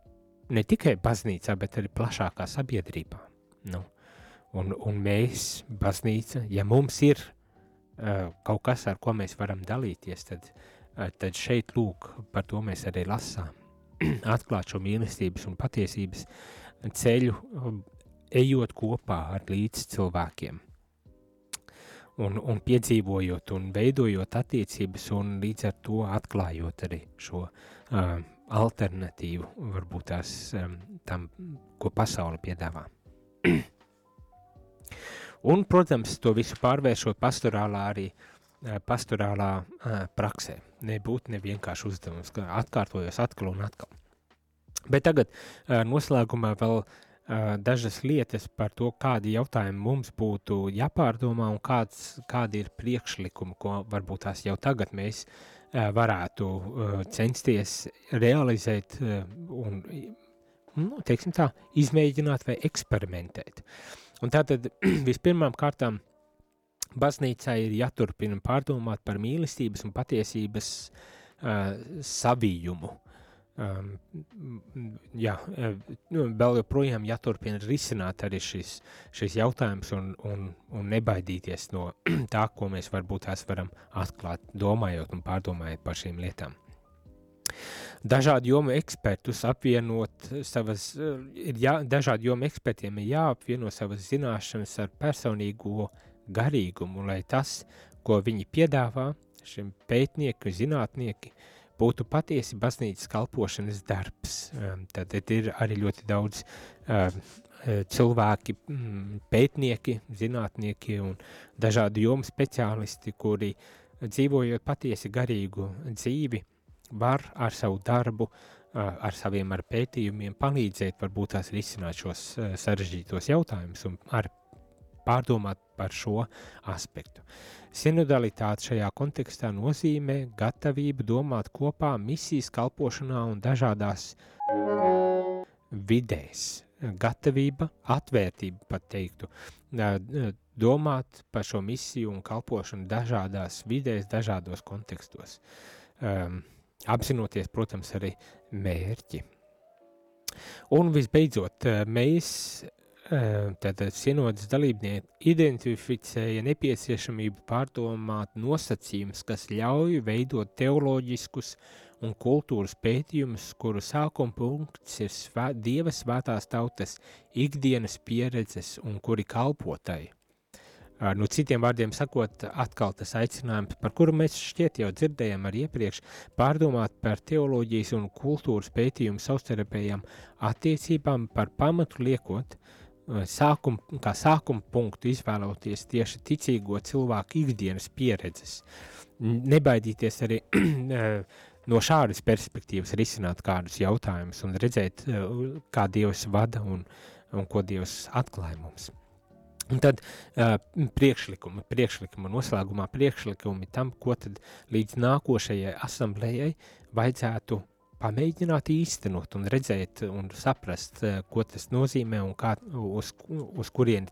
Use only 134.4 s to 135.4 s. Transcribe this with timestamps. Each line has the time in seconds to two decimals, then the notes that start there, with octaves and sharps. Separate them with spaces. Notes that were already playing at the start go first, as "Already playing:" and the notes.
Already playing: G#5
134.49 G#2 C#5
134.64 G#3
134.78 F#3 G#5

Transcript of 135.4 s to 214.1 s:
vidēs. Gatavība, atvērtība pat teiktu, domāt par šo misiju un kalpošanu dažādās vidēs, dažādos kontekstos. Um, apzinoties, protams, arī mērķi. Un visbeidzot, mēs Tātad sinodas dalībnieki identificēja nepieciešamību pārdomāt nosacījumus, kas ļauj veidot teoloģiskus un kultūras pētījumus, kuru sākuma punkts ir svē, Dieva svētās tautas ikdienas pieredzes un kuri kalpotai. Nu, citiem vārdiem sakot, atkal tas aicinājums, par kuru mēs šķiet jau dzirdējām arī iepriekš, pārdomāt par teoloģijas un kultūras pētījumu savstarpējām attiecībām par pamatu liekot, uh, sākum, kā sākuma punktu izvēloties tieši ticīgo cilvēku ikdienas pieredzes. Nebaidīties arī no šādas perspektīvas risināt kādus jautājumus un redzēt, kā Dievs vada un, un ko Dievs atklāja mums. Un tad uh, priekšlikumi, priekšlikumi, noslēgumā priekšlikumi tam, ko tad līdz nākošajai asamblējai vajadzētu pamēģināt īstenot un redzēt un saprast, eh, ko tas nozīmē un kā, uz, uz kurieni